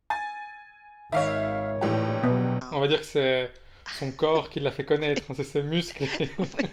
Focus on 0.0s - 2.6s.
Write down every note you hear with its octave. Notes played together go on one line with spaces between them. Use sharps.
G#5 A6
G#1 D#3 C#5 E5 F5
A#1 A2 E3 G4
B2 F#3 B3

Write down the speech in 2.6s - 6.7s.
hein. On va dire que c'est son corps qui l'a fait connaître, hein, c'est ses muscles.